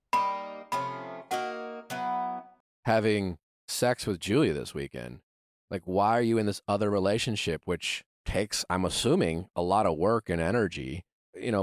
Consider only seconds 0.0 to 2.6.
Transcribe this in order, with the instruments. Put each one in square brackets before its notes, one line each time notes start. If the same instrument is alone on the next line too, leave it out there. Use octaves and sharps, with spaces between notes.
[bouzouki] G3 A#3 D#4 [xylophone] B5
[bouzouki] C3 F3 A3 C#4 [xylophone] B5
[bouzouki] A#3 D#4 F#4 A#4 [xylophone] F#5
[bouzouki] F#3 B3 E4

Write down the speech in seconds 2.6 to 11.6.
having sex with Julia this weekend, like, why are you in this other relationship, which takes, I'm assuming, a lot of work and energy? You know,